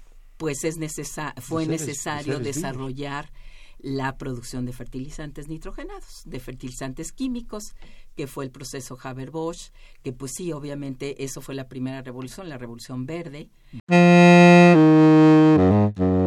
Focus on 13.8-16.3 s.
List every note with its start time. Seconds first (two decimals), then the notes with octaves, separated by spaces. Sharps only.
13.91 F3
14.74 D#3
15.57 F#2
15.71 G#2
15.99 F#2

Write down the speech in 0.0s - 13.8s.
pues es fue necesario desarrollar la producción de fertilizantes nitrogenados, de fertilizantes químicos, que fue el proceso Haber-Bosch, que pues sí, obviamente eso fue la primera revolución, la revolución verde,